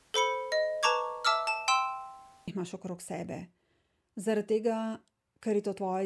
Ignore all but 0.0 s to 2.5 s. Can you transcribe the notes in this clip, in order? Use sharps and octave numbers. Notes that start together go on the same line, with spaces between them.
A4 C5 B5 C#7
D#5
B4 A5 A#5 C#6 D6 G#6
E5 A5 D6 E6 F6
A5 E7
G5 C6 E6 E7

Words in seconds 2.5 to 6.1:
jih imaš okrog sebe, zaradi tega, ker je to tvoja